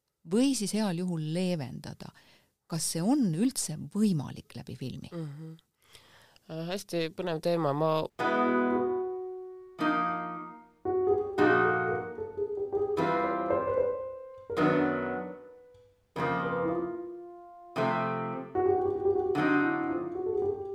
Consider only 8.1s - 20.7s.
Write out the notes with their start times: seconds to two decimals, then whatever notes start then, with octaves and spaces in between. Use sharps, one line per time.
8.19 B2 G#3 B3 E4
8.46 F#4
8.72 F#4
9.79 F3 A#3 D#4
10.85 F#4
11.07 G#4
11.11 G4
11.38 A#2 F3 A#3 D#4 F#4 G#4
11.65 A4
11.86 A4
11.91 A#4
12.18 A4
12.37 G#4
12.57 G4
12.73 G4
12.77 G#4
12.97 E3 G3 C4 F4 B4
13.24 C5
13.50 C5
13.67 B4
13.78 C5
14.50 A#4
14.57 F#2 D#3 F#3 B3 D4 B4
16.16 F2 C#3 F3 A#3 A#4
16.43 B4
16.63 E4
16.69 F4
17.76 C3 F3 A3 C4
18.55 F#4
18.66 G4
18.75 F#4
18.85 G4
18.95 F#4
19.05 G4
19.15 F#4
19.26 G4
19.35 D3 F#3 A3 C4 D#4 F#4
19.61 E4
19.89 F4
20.15 F#4
20.26 A4
20.33 G#4
20.42 G4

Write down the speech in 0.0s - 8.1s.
või siis heal juhul leevendada. kas see on üldse võimalik läbi filmi mm? -hmm Äh, hästi põnev teema, ma